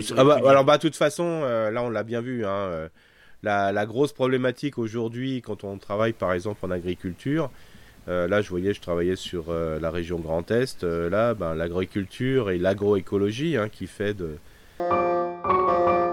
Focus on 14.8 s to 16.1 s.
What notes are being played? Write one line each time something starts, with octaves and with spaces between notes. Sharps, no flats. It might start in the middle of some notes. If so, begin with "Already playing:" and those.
Already playing: F3
D6
D6
F#3 C#6
F3 D6
D6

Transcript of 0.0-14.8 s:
sur Ah bah, alors bah de toute façon, euh, là on l'a bien vu, hein, la, la grosse problématique aujourd'hui quand on travaille par exemple en agriculture, euh, là je voyais, je travaillais sur euh, la région Grand Est, euh, là ben, l'agriculture et l'agroécologie hein, qui fait de,